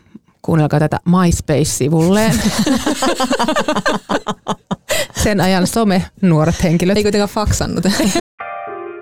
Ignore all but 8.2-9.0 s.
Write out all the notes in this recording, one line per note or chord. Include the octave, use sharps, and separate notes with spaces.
D5 D#5 F5 G5 D6
F4 G4 G#4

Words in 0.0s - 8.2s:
kuunnelkaa tätä MySpace-sivulleen. Sen ajan some-nuoret henkilöt. Ei kuitenkaan faksannut